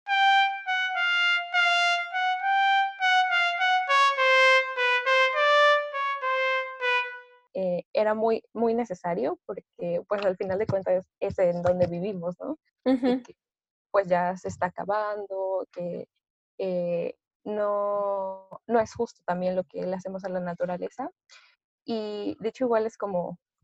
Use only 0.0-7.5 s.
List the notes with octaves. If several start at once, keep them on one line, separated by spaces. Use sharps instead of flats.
G5
F#5
F5
F5
F#5
G5
F#5
F5
F#5
C#5
C5
B4
C5
D5
C#5
C5
B4